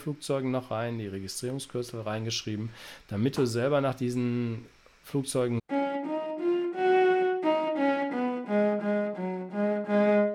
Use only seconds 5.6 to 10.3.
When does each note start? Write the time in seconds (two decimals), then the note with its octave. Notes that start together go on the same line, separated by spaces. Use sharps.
5.70 C#4
6.06 D#4
6.40 F4
6.75 F#4
7.43 D#4
7.78 C#4
8.13 B3
8.48 G#3
8.82 G#3
9.17 F#3
9.52 G#3
9.87 G#3